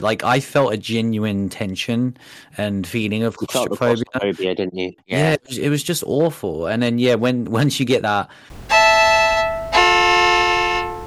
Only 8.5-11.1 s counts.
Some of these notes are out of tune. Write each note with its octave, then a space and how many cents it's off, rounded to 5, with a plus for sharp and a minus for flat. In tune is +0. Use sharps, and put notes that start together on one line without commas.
E5 +0 A5 -10
F4 +30 A4 +0